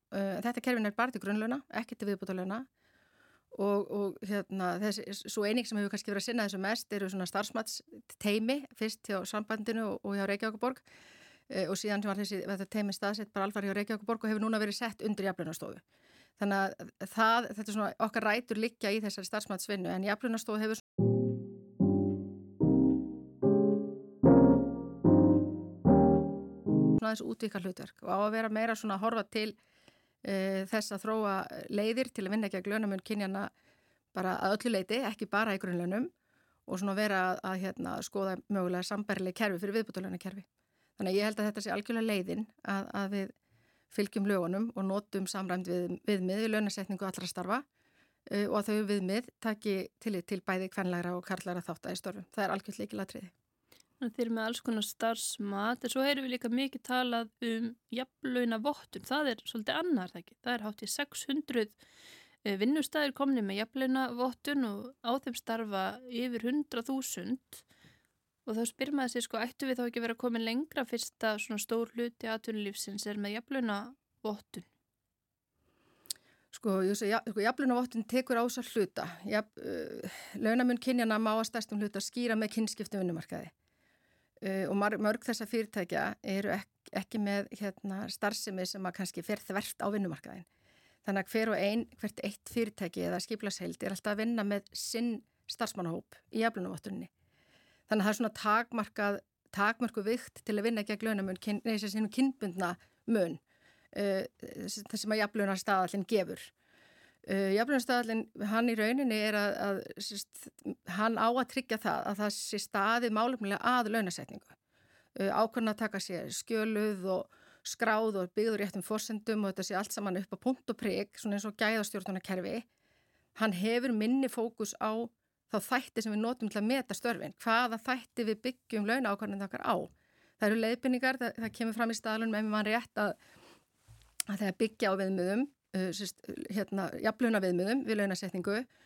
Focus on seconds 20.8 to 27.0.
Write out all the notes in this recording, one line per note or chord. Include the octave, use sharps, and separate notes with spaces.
A#2 G3 C4 G4
G2 G3 C#4 F4
C2 C3 G3 A#3 D#4
C#3 G#3 C#4 G4
C#2 C3 F3 A#3 C#4
G2 F3 C4 D#4
D#2 C#3 G3 C#4 G4
C3 D#3 G#3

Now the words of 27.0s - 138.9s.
svona þessu útvíkar hlutverk og á að vera meira svona að horfa til e, þess að þróa leiðir til að vinna ekki að glönamun kynjana bara að öllu leiti, ekki bara í grunnlönum og svona vera að, að hérna, skoða mögulega sambærileg kerfi fyrir viðbútulegna kerfi. Þannig að ég held að þetta sé algjörlega leiðin að, að við fylgjum lögunum og notum samræmt við, viðmið við launasetningu allra starfa uh, og að þau viðmið taki til, til bæði kvenlæra og karlæra þátt að í störfum. Það er algjörlega ekki latriði. Þeir eru með alls konar starfsmat en svo heyrum við líka mikið talað um jafnlauna vottun. Það er svolítið annar það ekki. Það er hátt í 600 Eh, vinnustæðir komni með jafnleina vottun og á þeim starfa yfir 100.000 og þá spyr maður sér sko, ættu við þá ekki verið að koma lengra fyrst að svona stór hluti aðtunulífsins er með jafnleina vottun? Sko, sko jafnleina vottun tekur ás að hluta. Uh, launamun kynjana má að stærstum hluta skýra með kynskiptum vinnumarkaði uh, og mörg þessa fyrirtækja eru ekki, ekki með hérna, starfsemi sem að kannski fer þvert á vinnumarkaðin. Þannig að hver og einn, hvert eitt fyrirtæki eða skiplaseild er alltaf að vinna með sinn starfsmannahóp í jaflunavottunni. Þannig að það er svona takmarkað, takmarku vikt til að vinna gegn launamun, neins að sínum kynbundna mun, uh, sem að jaflunarstaðallin gefur. Uh, jaflunarstaðallin, hann í rauninni er að, að sérst, hann á að tryggja það að það sé staði málumlega að launasetningu. Uh, ákvæmna að taka sér skjöluð og skráð og byggður réttum fórsendum og þetta sé allt saman upp á punkt og prigg, svona eins og gæðastjórnarkerfi, hann hefur minni fókus á þá þætti sem við notum til að meta störfin, hvaða þætti við byggjum launa ákvarðin þakkar á. Það eru leiðbynningar, það, það kemur fram í staðlunum ef maður rétt að, að það byggja á viðmiðum, uh, hérna, jafnlauna viðmiðum við launasetningu